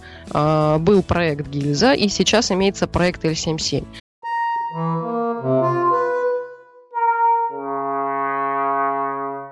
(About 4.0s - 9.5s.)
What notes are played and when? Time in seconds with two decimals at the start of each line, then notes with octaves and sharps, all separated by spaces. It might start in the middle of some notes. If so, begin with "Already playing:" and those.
4.24 A#5
4.72 E3
5.01 A#3
5.40 C3
5.61 F4
5.92 B4
6.92 A#4
7.52 C#3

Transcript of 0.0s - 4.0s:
А, был проект Гильза, и сейчас имеется проект L77.